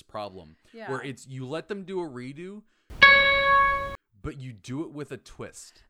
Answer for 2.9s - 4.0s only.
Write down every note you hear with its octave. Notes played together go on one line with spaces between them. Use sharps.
C#5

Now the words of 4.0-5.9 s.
but you do it with a twist.